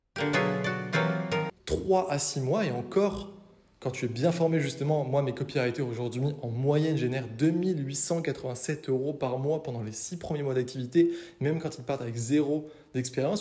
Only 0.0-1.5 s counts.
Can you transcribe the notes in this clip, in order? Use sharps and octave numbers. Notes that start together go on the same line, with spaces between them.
D3 A#3 G4
B2 F#3 F4 G#4 E5
F#4 D5
E3 F#3 A#3 C4 F4 G4
D#3 F3 A#4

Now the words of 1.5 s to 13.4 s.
3 à 6 mois et encore, quand tu es bien formé justement, moi mes copywriters aujourd'hui en moyenne génèrent 2887 euros par mois pendant les 6 premiers mois d'activité, même quand ils partent avec zéro d'expérience,